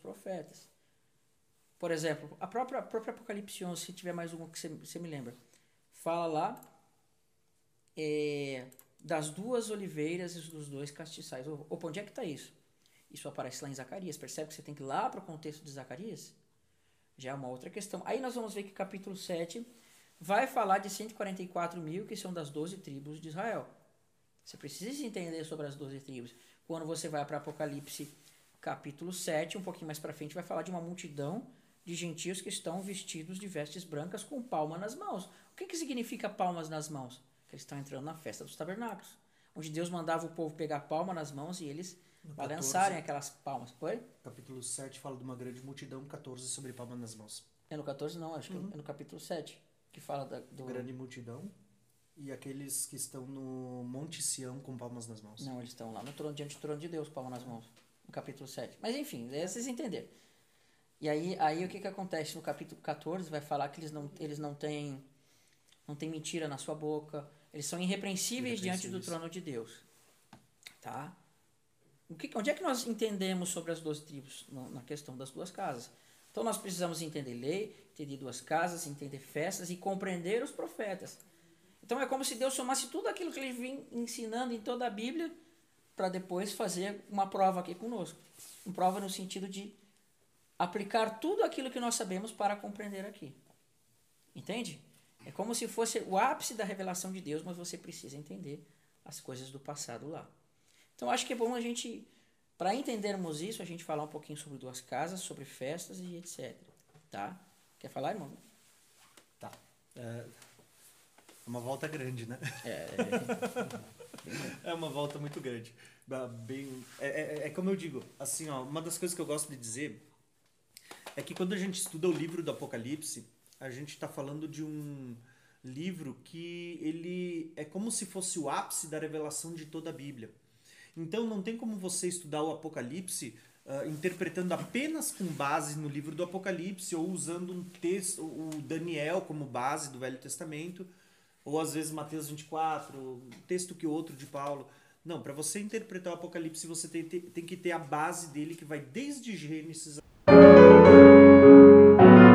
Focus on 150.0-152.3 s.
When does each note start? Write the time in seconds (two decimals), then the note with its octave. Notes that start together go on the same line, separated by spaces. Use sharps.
150.27 F#2 F3 G#3 D5
150.42 C#5
150.56 B4
150.70 A4
150.85 F#2 C#3 G#3 C#5
151.42 F#2 C#3 G#3
151.99 A2 F#3 B3 F#4
152.16 F4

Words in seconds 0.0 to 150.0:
profetas. Por exemplo, a própria, a própria Apocalipse 11, se tiver mais uma que você, me lembra, fala lá é, das duas oliveiras e dos dois castiçais. Opa, onde é que está isso? Isso aparece lá em Zacarias. Percebe que você tem que ir lá para o contexto de Zacarias? Já é uma outra questão. Aí nós vamos ver que capítulo 7 vai falar de 144 mil que são das 12 tribos de Israel. Você precisa entender sobre as 12 tribos. Quando você vai para Apocalipse capítulo 7, um pouquinho mais para frente, vai falar de uma multidão de gentios que estão vestidos de vestes brancas com palma nas mãos. O que, que significa palmas nas mãos? Que eles estão entrando na festa dos tabernáculos, onde Deus mandava o povo pegar palma nas mãos e eles No balançarem 14. aquelas palmas. Foi? Capítulo 7 fala de uma grande multidão, 14 sobre palma nas mãos. É no 14 não, acho que é no capítulo 7, que fala da, do... Grande multidão e aqueles que estão no Monte Sião com palmas nas mãos. Não, eles estão lá no trono, diante do trono de Deus, palma nas mãos. No capítulo 7. Mas enfim, é, vocês entenderam. E aí, aí o que, que acontece? No capítulo 14 vai falar que eles não, eles não têm não têm mentira na sua boca. Eles são irrepreensíveis, diante do trono de Deus. Tá? O que, onde é que nós entendemos sobre as duas tribos? Na questão das duas casas. Então nós precisamos entender lei, entender duas casas, entender festas e compreender os profetas. Então é como se Deus somasse tudo aquilo que ele vinha ensinando em toda a Bíblia para depois fazer uma prova aqui conosco. Uma prova no sentido de aplicar tudo aquilo que nós sabemos para compreender aqui. Entende? É como se fosse o ápice da revelação de Deus, mas você precisa entender as coisas do passado lá. Então acho que é bom a gente, para entendermos isso, a gente falar um pouquinho sobre duas casas, sobre festas e etc. Tá? Quer falar, irmão? Tá. É uma volta grande, né? É, É uma volta muito grande. Bem, é, é, é como eu digo, assim, ó, uma das coisas que eu gosto de dizer é que quando a gente estuda o livro do Apocalipse, a gente está falando de um livro que ele é como se fosse o ápice da revelação de toda a Bíblia. Então não tem como você estudar o Apocalipse ah, interpretando apenas com base no livro do Apocalipse ou usando um texto, o Daniel como base do Velho Testamento, ou às vezes Mateus 24, um texto que outro de Paulo. Não, para você interpretar o Apocalipse, você tem, tem, que ter a base dele que vai desde Gênesis